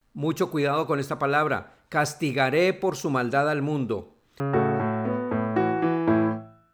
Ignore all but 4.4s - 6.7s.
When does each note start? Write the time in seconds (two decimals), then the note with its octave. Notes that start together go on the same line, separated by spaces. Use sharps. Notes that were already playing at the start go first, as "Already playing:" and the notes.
Already playing: C#3
4.53 A2 F#4 A4
4.80 A2
5.05 B3
5.31 A2
5.56 E3 F#4
5.82 E3
6.07 A2 E4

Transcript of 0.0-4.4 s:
Mucho cuidado con esta palabra, castigaré por su maldad al mundo